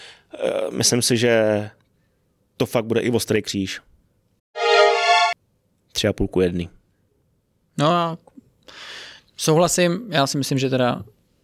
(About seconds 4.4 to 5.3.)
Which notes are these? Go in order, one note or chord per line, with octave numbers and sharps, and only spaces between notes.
G#4 A#4 D#5 F5 G#5
F5 A5 C#6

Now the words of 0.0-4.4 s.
Eh, myslím si, že to fakt bude i ostrý kříž.